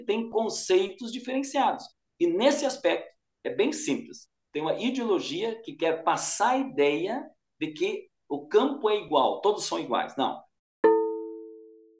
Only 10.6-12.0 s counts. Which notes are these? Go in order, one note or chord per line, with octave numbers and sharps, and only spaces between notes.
E4 A4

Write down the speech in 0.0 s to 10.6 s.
tem conceitos diferenciados. E nesse aspecto é bem simples. Tem uma ideologia que quer passar a ideia de que o campo é igual, todos são iguais. Não.